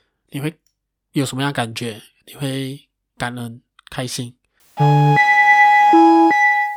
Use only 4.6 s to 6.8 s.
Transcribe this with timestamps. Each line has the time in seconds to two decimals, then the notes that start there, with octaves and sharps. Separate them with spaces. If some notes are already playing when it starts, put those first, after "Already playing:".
4.79 D3 G#5
5.16 B6
5.93 E4
6.31 B6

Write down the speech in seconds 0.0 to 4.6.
你会有什么样感觉？你会感恩、开心，